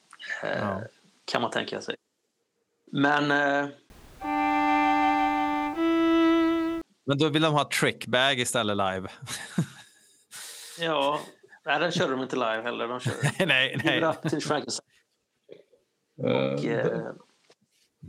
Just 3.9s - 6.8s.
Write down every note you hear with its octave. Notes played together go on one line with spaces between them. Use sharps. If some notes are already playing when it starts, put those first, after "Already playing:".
D4 G5
E4